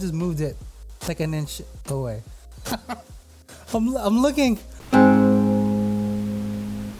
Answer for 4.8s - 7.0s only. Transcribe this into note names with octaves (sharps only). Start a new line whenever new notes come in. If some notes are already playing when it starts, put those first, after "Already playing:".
G#2 C4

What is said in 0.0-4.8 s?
just moved it like an inch away. I'm I'm looking.